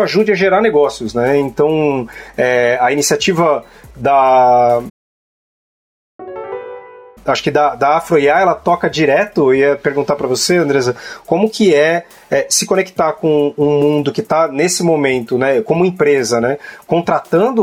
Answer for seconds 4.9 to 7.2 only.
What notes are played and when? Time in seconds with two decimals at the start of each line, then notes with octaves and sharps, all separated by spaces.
6.19 F#4
6.28 C#5
6.36 A4
6.44 G4
6.52 B4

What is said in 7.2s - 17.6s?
acho que da, da AfroIA ela toca direto. Eu ia perguntar para você, Andresa, como que é, é, se conectar com um mundo que está nesse momento, né, como empresa, né, contratando